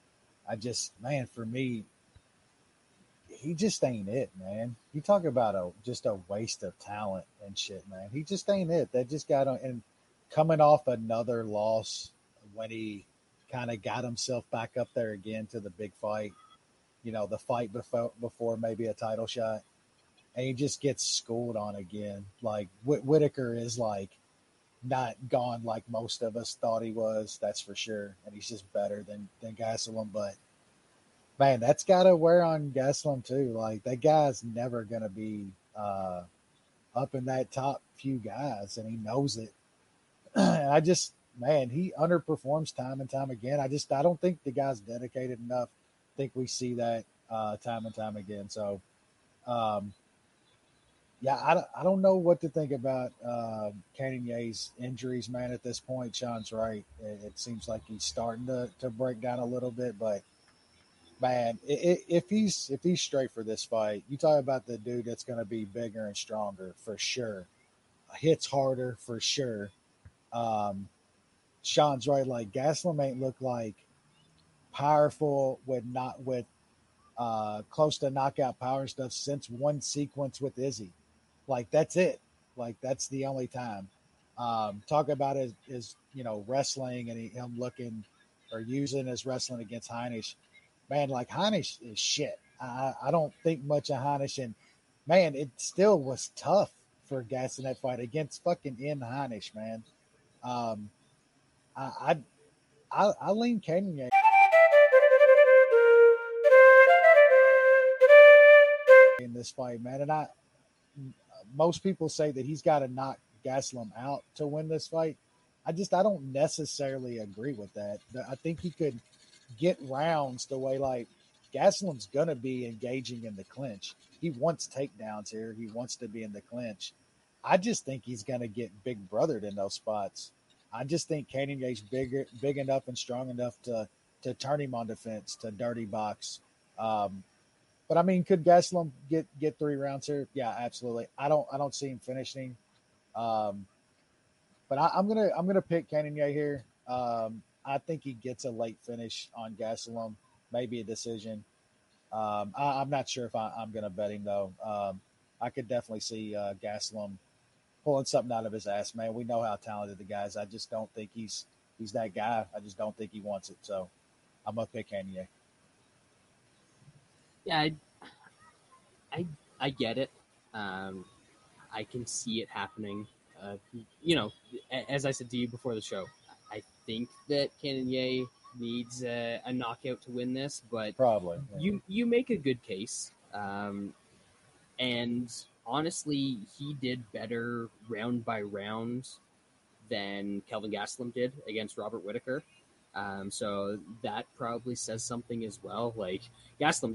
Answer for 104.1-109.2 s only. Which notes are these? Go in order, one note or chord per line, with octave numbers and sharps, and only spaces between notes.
G5
A5
G5
E5
D5
C5
D5
C5
D5
C5
D5
C5
A#4
D5
C5
F5
E5
D5
C5
C5
D5
C5